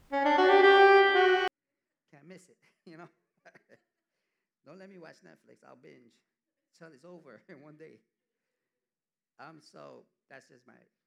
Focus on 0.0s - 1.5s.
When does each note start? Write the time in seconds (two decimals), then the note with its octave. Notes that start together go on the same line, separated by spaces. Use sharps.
0.12 C#4
0.25 D4
0.38 F#4
0.50 G4
0.63 G4
1.15 F#4